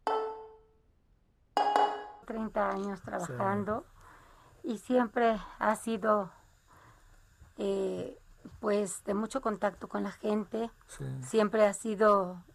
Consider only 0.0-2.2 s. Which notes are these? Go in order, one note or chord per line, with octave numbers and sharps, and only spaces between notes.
A4
G#4
G#4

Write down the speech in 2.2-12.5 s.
30 años trabajando y siempre ha sido, eh, pues, de mucho contacto con la gente, siempre ha sido